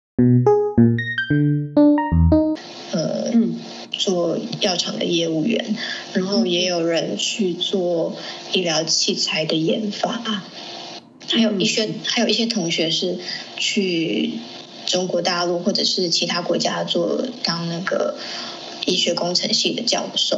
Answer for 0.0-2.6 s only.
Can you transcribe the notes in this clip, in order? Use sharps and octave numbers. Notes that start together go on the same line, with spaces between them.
B2
G#4
A#2
A#6
G6
D3
D4
A#5
E2
D#4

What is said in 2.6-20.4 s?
呃，做药厂的业务员，然后也有人去做医疗器材的研发。还有一些，还有一些同学是去中国大陆或者是其他国家做当那个医学工程系的教授。